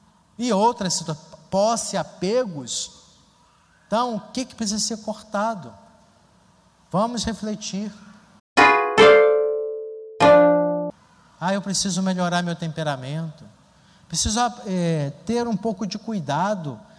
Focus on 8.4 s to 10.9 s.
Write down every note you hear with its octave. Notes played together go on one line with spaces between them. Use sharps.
F4 F#4 G#4 B4
A4 C5 D5 F5
F3 D4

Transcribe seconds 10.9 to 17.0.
Ah, eu preciso melhorar meu temperamento, preciso é, ter um pouco de cuidado,